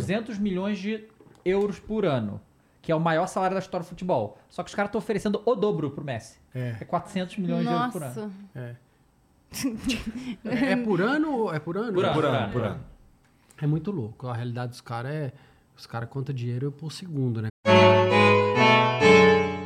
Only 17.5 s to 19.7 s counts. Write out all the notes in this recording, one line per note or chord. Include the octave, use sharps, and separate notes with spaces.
G#2 F#3 A3 C#5
G#2 G#3 B4
B2 A3 A4
F#2 D3 G#3 A4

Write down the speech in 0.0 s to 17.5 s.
200 milhões de euros por ano, que é o maior salário da história do futebol. Só que os caras estão oferecendo o dobro pro Messi. É. É 400 milhões de euros por ano. Nossa. É. é, é por ano? ou- É por ano? Por ano, Por por ano, ano. por ano. É muito louco. A realidade dos caras é... Os caras contam dinheiro por segundo, né?